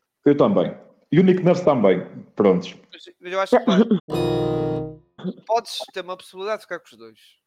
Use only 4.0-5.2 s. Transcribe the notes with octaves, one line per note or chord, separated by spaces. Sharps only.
B1 F2 D#3 D#6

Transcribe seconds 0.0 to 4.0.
Eu também. E o Nick Nurse também. Prontos. Mas mas eu acho que pá,